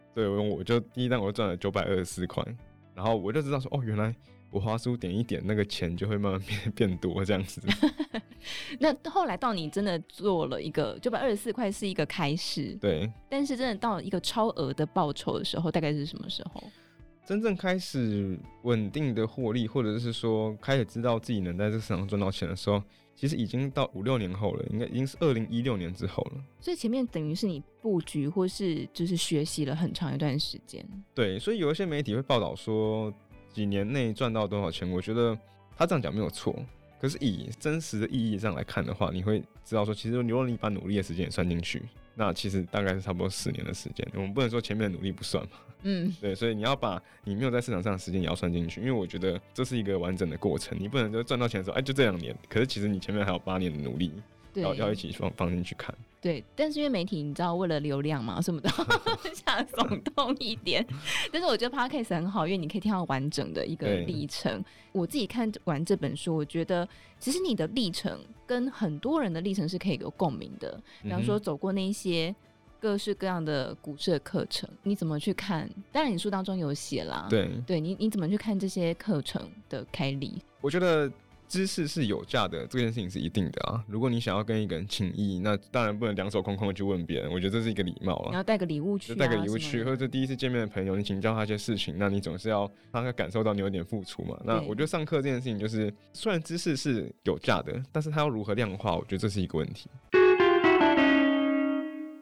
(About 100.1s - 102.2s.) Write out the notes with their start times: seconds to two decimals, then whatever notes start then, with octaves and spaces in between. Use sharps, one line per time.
100.14 F#4 G#4
100.40 F4 G4
100.64 E4 F#4
100.81 D4 E4
100.97 C#4 D#4